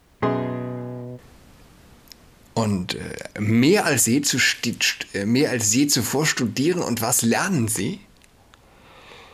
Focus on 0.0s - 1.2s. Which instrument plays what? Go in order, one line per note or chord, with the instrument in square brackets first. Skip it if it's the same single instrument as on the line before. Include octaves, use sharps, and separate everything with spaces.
[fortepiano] F#2 G#4 C6 [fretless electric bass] B2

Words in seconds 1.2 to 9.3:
Und äh, mehr, als je zu, äh, mehr als je zuvor studieren und was lernen sie?